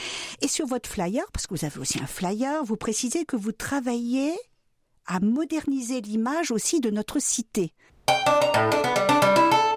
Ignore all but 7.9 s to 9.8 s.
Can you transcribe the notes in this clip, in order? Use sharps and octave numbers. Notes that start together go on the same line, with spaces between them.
G5
D4
A#5
A2
D4
B3
G3
D4
G3
E4
A4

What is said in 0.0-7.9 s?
Et sur votre flyer, parce que vous avez aussi un flyer, vous précisez que vous travaillez à moderniser l'image aussi de notre cité,